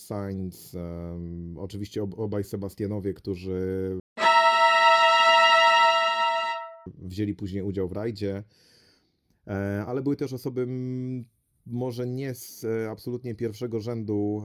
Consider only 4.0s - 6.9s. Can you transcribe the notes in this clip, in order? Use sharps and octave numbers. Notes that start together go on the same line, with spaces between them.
E5 A#5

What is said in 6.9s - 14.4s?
wzięli później udział w rajdzie, ale były też osoby może nie z e, absolutnie pierwszego rzędu